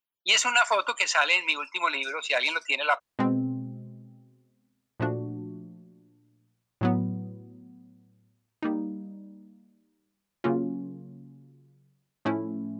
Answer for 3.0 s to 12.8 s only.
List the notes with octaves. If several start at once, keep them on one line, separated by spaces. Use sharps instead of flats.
B2 G#3 C4
A#2 F3 A3 D4 F#4
A2 F#3 B3
G3 A#3 D#4
C#3 F#3 A#3 C#4 F4
A2 F3 A3 C#4 E4